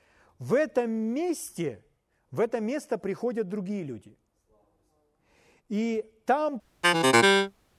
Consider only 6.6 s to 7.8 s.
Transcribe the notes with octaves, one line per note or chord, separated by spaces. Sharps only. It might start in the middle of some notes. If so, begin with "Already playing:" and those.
F3
E3
C3
A#2
G3